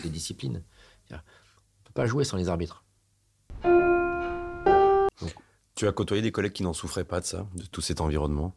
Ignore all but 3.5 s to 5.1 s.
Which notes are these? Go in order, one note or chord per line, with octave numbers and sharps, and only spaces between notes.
F4
F4
G4